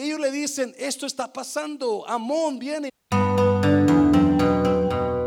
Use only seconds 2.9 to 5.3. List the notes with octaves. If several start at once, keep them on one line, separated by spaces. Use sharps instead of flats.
G2 B3
B3
D3
E2
F#2 C4
B2
C4
B2